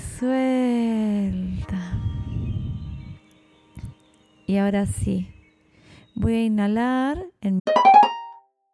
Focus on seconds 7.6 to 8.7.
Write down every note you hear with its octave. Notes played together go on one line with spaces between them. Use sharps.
D#5
B5
G5
G#5
A#5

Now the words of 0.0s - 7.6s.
suelta. Y ahora sí, voy a inhalar en